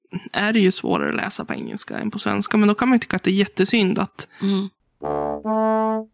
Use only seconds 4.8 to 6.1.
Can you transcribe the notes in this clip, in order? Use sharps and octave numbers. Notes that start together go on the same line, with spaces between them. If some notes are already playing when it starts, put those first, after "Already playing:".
D2
A3